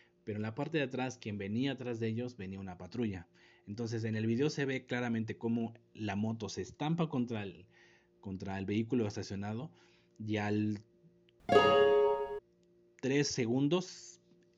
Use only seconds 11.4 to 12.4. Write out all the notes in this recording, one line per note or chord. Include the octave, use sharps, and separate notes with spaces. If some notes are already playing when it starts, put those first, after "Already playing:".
G#4 C#5 F5 A#5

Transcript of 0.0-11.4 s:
pero en la parte de atrás quien venía atrás de ellos venía una patrulla entonces en el video se ve claramente cómo la moto se estampa contra el contra el vehículo estacionado y al